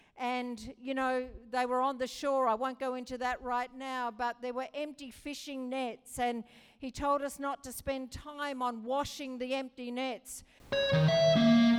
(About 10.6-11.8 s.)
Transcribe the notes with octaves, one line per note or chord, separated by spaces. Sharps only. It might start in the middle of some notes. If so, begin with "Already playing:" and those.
C#5
D#3
E5
A#3